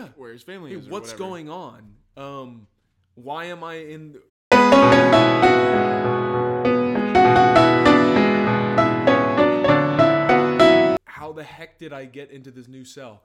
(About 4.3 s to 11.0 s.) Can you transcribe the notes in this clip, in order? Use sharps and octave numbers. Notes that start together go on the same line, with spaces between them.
G#3 B3 B4
C#4 C#5
B2
C#4 C#5
B2 E4 E5
B3 F#4 F#5
G#3
B2
B2
B3
G#3
F#4 F#5
B2
F#4 F#5
B2 E4 E5
B3 D4 D5
G#3
B2
B2 E4 E5
B3 C#4 C#5
F#3 D4 D5
C#5
D3 D4 D5
D3 E4 E5
B3 F#4 F#5
F#3 E4 E5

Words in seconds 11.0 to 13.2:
How the heck did I get into this new cell?